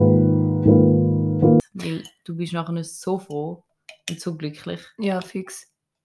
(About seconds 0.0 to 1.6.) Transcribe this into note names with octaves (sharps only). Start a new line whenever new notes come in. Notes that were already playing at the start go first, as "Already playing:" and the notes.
Already playing: G#2 D#3 A#3 F4 B4
G#2 D#3 A#3 F4 B4
D#3 A#3 F4 B4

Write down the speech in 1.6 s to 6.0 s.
Weil du bist nachher so froh und so glücklich. ja, fix.